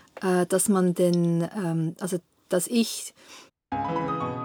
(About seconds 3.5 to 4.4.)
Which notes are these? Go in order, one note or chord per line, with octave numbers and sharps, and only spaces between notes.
C#2 G#5
B5
E3
B5
C#3 D#6
B2 C#6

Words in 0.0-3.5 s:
äh, dass man den, ähm, also dass ich